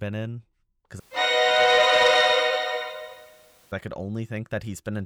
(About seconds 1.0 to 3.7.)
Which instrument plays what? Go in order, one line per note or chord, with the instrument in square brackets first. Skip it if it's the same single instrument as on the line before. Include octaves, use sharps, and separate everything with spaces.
[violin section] B4 C5 D#5 F#5 F6 A#6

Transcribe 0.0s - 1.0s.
been in. Because